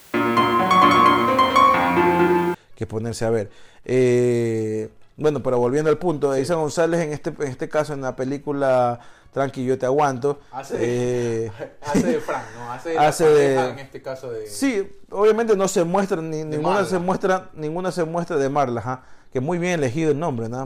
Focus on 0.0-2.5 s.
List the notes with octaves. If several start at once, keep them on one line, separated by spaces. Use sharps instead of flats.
A#2
A#2 C6
F#3
C#6
A#2 C6
C#6
A#2 C6
C4
C6
C4
C#6
F2
F3
F3